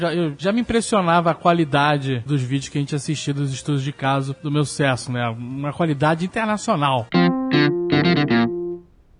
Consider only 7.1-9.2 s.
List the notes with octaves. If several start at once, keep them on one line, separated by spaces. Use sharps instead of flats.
F3 C4
D3 F3
C2 D3
F3
D3
A#2 F3